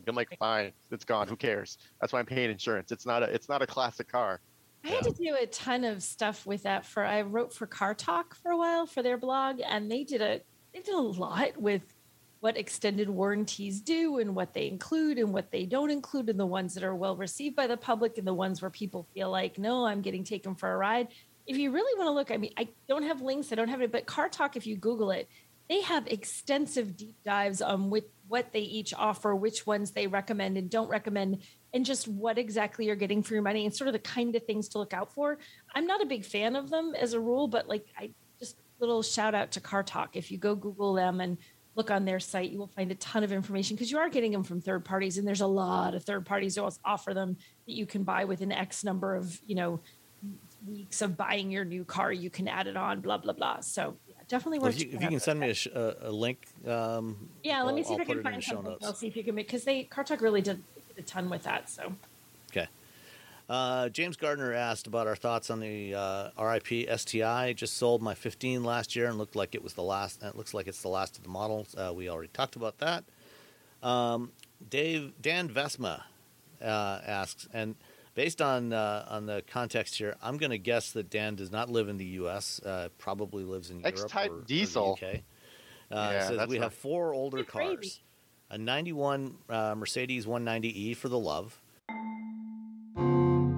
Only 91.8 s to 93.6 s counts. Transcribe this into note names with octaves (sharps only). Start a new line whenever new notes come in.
A3
F2 C#3 F3 B3